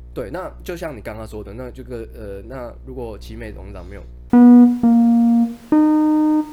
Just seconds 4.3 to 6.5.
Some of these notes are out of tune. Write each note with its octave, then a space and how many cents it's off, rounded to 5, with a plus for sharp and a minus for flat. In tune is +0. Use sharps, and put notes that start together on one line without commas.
B3 -25
A#3 +5
D#4 -25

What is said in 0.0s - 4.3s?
对，那就像你刚刚说的，那这个呃，那如果奇美董事长没有